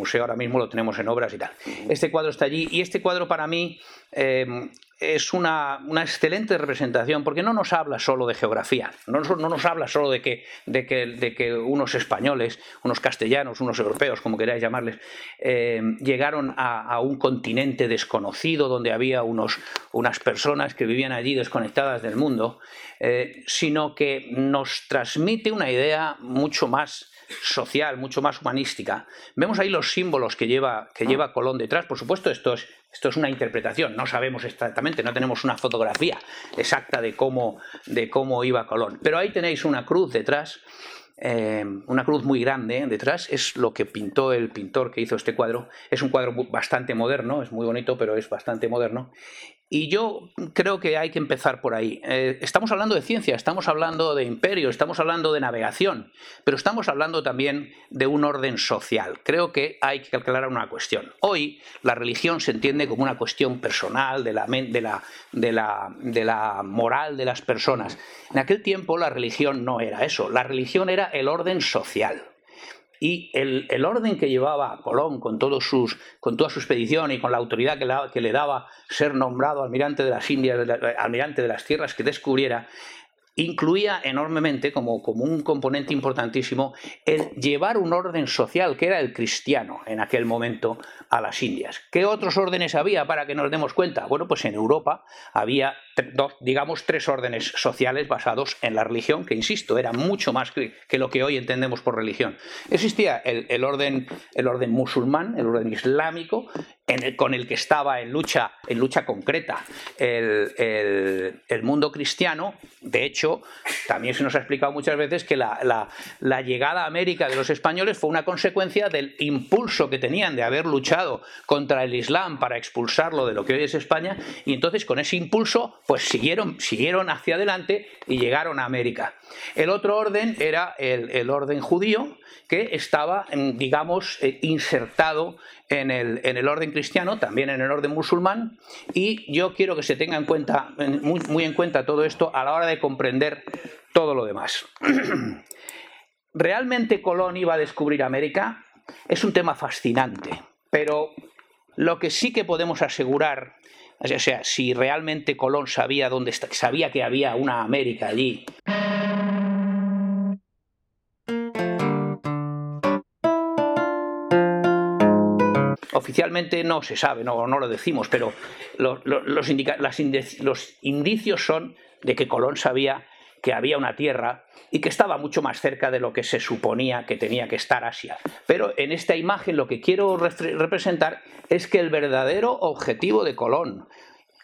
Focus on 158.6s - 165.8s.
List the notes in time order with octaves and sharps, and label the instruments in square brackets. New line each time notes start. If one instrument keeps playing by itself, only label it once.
[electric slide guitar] G3 G#3 D#5
[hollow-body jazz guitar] A#3
F3 A3
D3 G3 A#3
D3
G3 D4 G4 B4 C#5
[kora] E4
D4
F4
F3
F4
G#2
B4
C#3